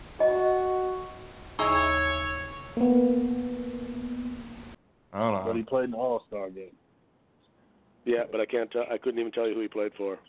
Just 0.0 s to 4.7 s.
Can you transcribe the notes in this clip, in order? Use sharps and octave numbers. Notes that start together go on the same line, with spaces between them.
F#4 D#5
D#2 C#3 D#4 E4 G#4 C#5 C#6 E6
A#3 B3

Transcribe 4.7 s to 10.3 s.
Hold But he played in the All-Star game. Yeah, but I can't. Tell, I couldn't even tell you who he played for.